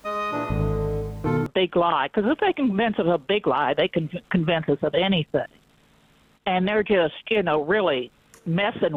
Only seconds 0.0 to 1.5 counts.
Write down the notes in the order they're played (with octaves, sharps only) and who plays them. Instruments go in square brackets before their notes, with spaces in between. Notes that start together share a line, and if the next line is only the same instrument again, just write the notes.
[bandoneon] G#3 D#5 D#6
A#2 E3 D4
[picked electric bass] G#1 [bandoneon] D3
[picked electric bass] B2 D#3 [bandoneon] F4 A4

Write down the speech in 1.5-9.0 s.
big lie. Because if they can convince us of a big lie, they can convince us of anything. And they're just, you know, really messing